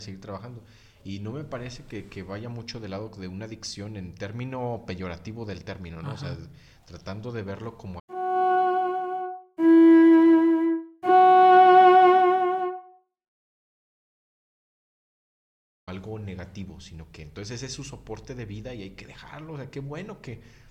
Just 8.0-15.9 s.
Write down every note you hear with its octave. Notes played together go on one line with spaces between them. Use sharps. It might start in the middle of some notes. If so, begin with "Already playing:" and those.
F#4
E4
F#4